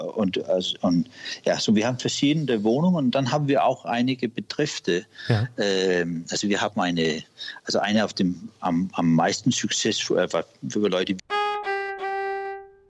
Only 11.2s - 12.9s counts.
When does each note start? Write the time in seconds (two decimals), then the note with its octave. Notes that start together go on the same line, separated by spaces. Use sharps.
11.30 G#4
11.65 G4
11.99 G4